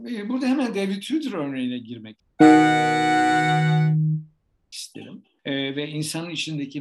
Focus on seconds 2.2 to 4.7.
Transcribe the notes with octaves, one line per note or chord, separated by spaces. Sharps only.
B2 D#3 F#5